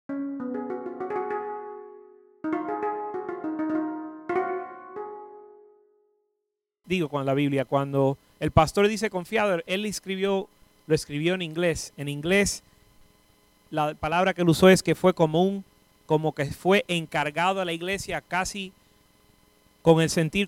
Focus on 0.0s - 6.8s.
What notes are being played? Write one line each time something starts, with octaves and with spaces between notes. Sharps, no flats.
C#4
B3
G#4
F#4
F4
F#4
G#4
F#4
G#4
D#4
F4
G#4
G#4
F#4
F4
D#4
D#4
D#4
F4
F4
F#4
G#4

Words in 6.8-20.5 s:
digo con la Biblia, cuando el pastor dice confiado, él escribió, lo escribió en inglés. En inglés, la palabra que él usó es que fue como un, como que fue encargado a la iglesia casi con el sentir